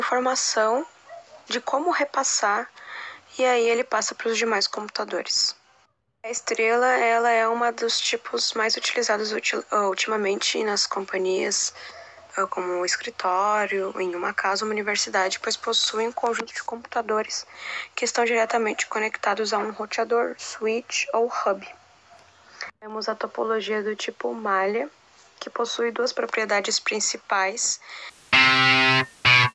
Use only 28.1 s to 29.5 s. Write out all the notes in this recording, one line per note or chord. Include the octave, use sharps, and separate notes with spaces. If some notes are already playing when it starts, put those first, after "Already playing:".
C3
B2